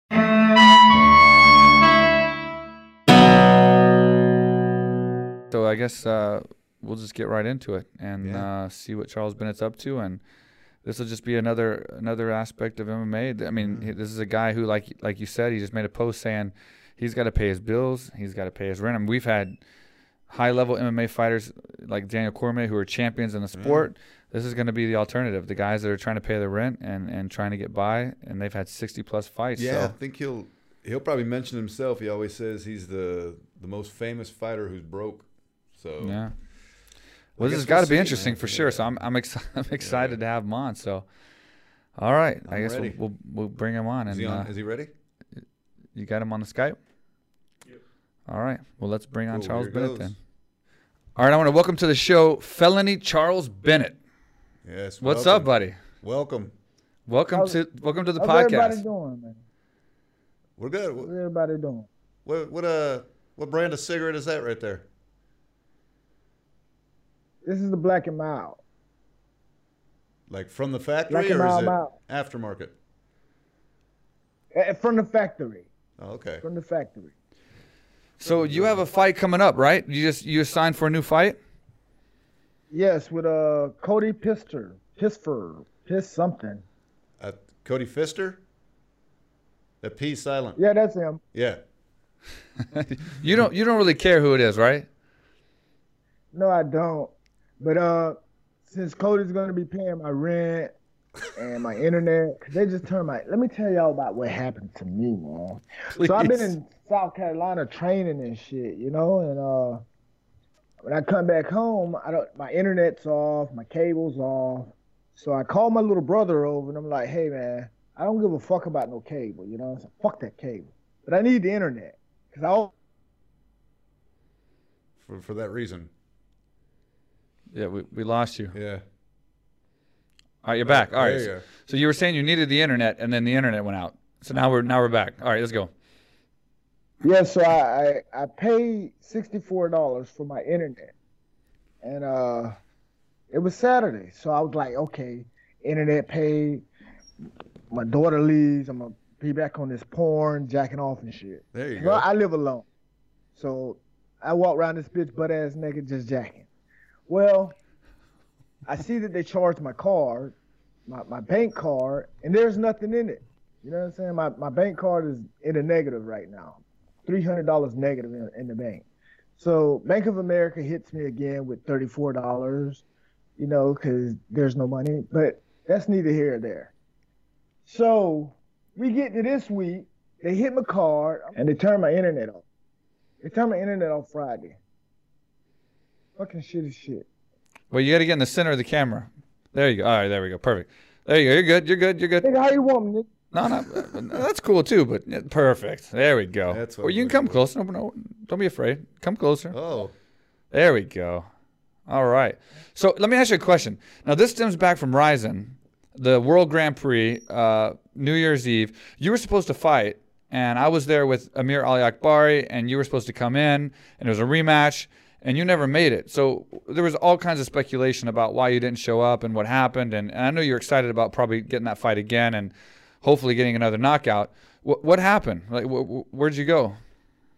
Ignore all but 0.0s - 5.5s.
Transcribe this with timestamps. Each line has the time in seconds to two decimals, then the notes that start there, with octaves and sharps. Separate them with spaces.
0.10 A3
0.56 B5
0.91 D2 C#6
1.81 E4
3.08 B2 F#3 B3 E5